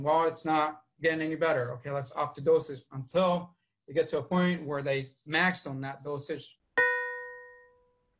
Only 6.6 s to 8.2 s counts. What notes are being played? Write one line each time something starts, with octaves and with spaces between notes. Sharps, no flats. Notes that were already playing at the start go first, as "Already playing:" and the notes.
B4 A#6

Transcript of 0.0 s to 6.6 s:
Well, it's not getting any better. Okay, let's up the dosage until they get to a point where they maxed on that dosage.